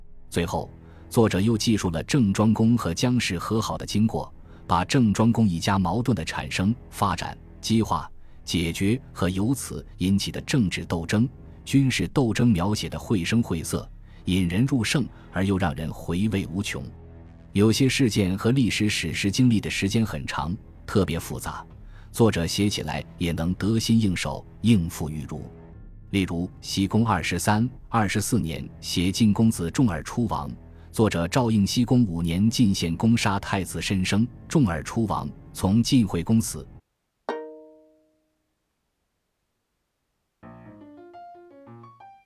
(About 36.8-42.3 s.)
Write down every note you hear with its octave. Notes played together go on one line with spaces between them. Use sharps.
D#4 A#4
A#1
G#2
D4
F4
F5
F4
C#4
A#2
C#6
G5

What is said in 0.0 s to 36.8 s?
最后，作者又记述了郑庄公和姜氏和好的经过，把郑庄公一家矛盾的产生、发展、激化、解决和由此引起的政治斗争、军事斗争描写的绘声绘色，引人入胜而又让人回味无穷。有些事件和历史史实经历的时间很长，特别复杂。作者写起来也能得心应手，应付自如。例如，西公二十三、二十四年写晋公子重耳出亡，作者照应西公五年晋献公杀太子申生，重耳出亡，从晋惠公死，